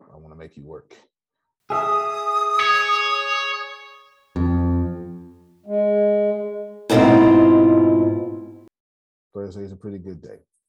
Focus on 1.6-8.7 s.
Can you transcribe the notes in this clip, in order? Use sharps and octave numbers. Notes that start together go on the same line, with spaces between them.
G#4 E5 D#6
C#5
F2
G#3
G#2 B2 B3 C4 E4 F4